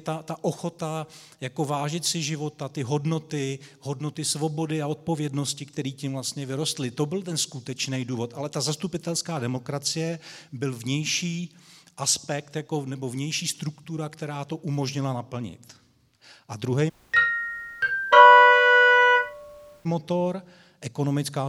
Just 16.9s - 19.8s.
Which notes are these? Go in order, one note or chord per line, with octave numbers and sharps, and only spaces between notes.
F6 A#6
G6
B4 D5 B5 C#6 F6